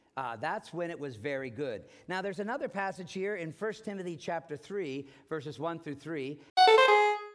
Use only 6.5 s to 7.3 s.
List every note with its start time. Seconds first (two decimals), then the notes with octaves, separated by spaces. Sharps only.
6.57 F#5
6.68 A4
6.78 C5
6.88 G#4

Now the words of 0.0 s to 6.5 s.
uh, that's when it was very good. Now, there's another passage here in 1 Timothy chapter 3, verses 1 through 3.